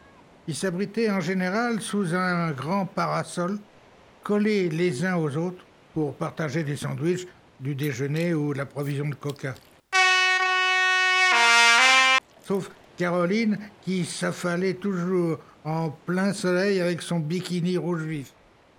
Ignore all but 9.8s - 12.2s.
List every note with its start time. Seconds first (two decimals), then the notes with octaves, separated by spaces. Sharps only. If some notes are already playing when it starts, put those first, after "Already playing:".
9.94 F#4
10.40 F#4
11.32 A#3
11.79 C4